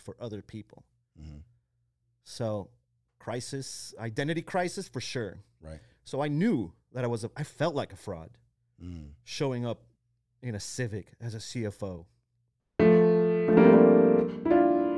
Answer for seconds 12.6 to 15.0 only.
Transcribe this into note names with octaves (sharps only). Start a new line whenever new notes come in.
F3 A3
F3 A3
G3 A#3
A3 C4
A#3 D4
E4
D4 F4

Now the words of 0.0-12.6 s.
for other people. Mhm. So, crisis, identity crisis for sure. Right. So I knew that I was a, I felt like a fraud Mm. showing up in a Civic as a CFO.